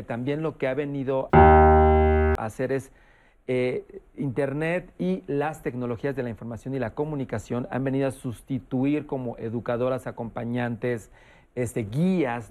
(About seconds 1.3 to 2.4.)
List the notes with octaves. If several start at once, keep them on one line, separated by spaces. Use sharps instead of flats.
D#2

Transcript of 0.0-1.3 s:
también lo que ha venido